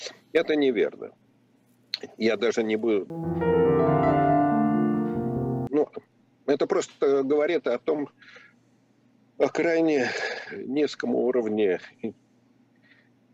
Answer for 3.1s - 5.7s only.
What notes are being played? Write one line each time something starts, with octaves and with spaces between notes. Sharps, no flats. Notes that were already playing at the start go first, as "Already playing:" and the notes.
Already playing: E3
F2
C4 A#4
A4
D3 G4
E5
D3 F5
E5
D4 F5
D3
A3
F3
A#3
C3
C3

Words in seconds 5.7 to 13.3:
Ну, это просто говорит о том, о крайне низком уровне